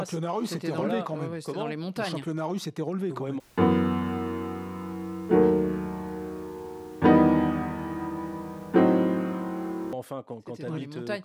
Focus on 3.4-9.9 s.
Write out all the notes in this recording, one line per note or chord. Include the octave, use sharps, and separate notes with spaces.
F#2 E3 B3
D#2 D#3 F#3 A3
E2 D#3 G3 B3 D#4
A2 F#3 C4 D#4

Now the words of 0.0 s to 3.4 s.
Le championnat russe était relevé quand même. dans les montagnes. Le championnat russe était relevé quand même.